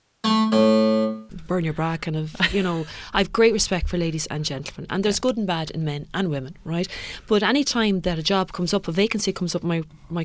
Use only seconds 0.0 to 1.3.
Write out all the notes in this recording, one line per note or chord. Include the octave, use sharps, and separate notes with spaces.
A3
A2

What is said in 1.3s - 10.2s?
burn your bra kind of. You know, I have great respect for ladies and gentlemen, and there's good and bad in men and women, right? But any time that a job comes up, a vacancy comes up in my my